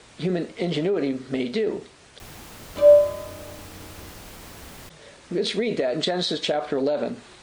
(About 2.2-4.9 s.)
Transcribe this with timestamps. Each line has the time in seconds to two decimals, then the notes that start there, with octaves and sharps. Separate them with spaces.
2.76 F#2 D#4 D5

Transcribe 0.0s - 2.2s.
human ingenuity may do.